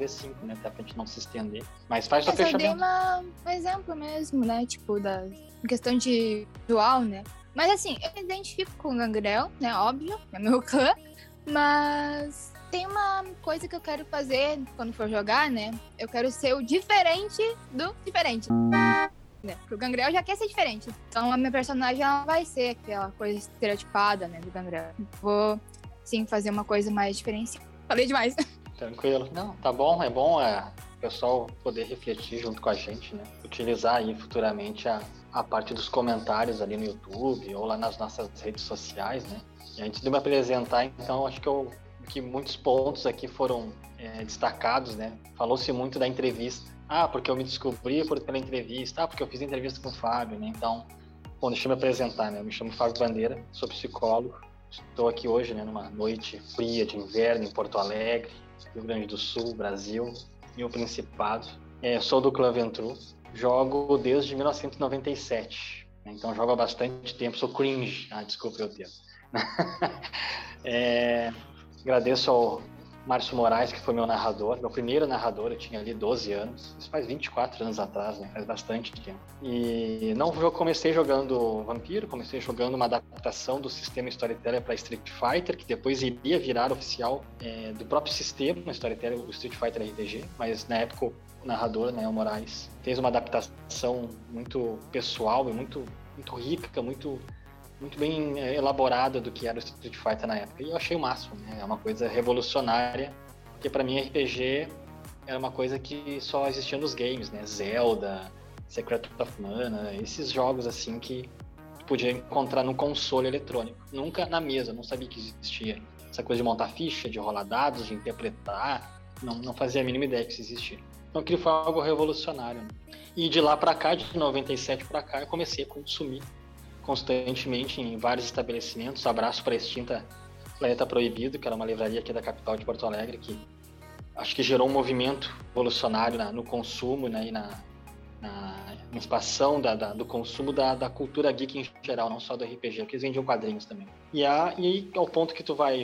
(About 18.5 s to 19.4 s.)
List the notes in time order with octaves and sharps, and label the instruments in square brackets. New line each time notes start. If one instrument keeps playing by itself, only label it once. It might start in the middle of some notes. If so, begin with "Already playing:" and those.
Already playing: [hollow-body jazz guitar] A#2
[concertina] D#4 G4 D#5 G5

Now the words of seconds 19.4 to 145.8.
né? Porque o Gangrel já quer ser diferente. Então a minha personagem ela vai ser aquela coisa estereotipada, né? Do Gangrel. Vou, sim, fazer uma coisa mais diferenciada. Falei demais. Tranquilo. Não, tá bom, é bom é, o pessoal poder refletir junto com a gente, né? Utilizar aí futuramente a, a parte dos comentários ali no YouTube ou lá nas nossas redes sociais, né? E antes de me apresentar, então, acho que, eu, que muitos pontos aqui foram é, destacados, né? Falou-se muito da entrevista. Ah, porque eu me descobri por, pela entrevista. Ah, porque eu fiz entrevista com o Fábio, né? Então, bom, deixa eu me apresentar, né? Eu me chamo Fábio Bandeira, sou psicólogo. Estou aqui hoje, né, numa noite fria de inverno em Porto Alegre, Rio Grande do Sul, Brasil e o Principado. É, sou do Clã Ventru, jogo desde 1997, né? então jogo há bastante tempo, sou cringe, ah, desculpe o termo. é, agradeço ao Márcio Moraes, que foi meu narrador, meu primeiro narrador, eu tinha ali 12 anos, isso faz 24 anos atrás, né? Faz bastante tempo. E não eu comecei jogando Vampiro, comecei jogando uma adaptação do sistema Storyteller para Street Fighter, que depois iria virar oficial é, do próprio sistema Storyteller, o Street Fighter RPG, mas na época o narrador, né, o Moraes, fez uma adaptação muito pessoal e muito, muito rica, muito muito bem é, elaborada do que era o Street Fighter na época. E eu achei o máximo, né? É uma coisa revolucionária, porque para mim RPG era uma coisa que só existia nos games, né? Zelda, Secret of Mana, esses jogos assim que podia encontrar no console eletrônico. Nunca na mesa, não sabia que existia. Essa coisa de montar ficha, de rolar dados, de interpretar, não, não fazia a mínima ideia que isso existia. Então aquilo foi algo revolucionário. Né? E de lá para cá, de 97 para cá, eu comecei a consumir constantemente em vários estabelecimentos. Abraço para a extinta Planeta Proibido, que era uma livraria aqui da capital de Porto Alegre, que acho que gerou um movimento revolucionário no consumo né, e na, na expansão da, da, do consumo da, da, cultura geek em geral, não só do RPG, porque eles vendiam quadrinhos também. E, a, e ao ponto que tu vai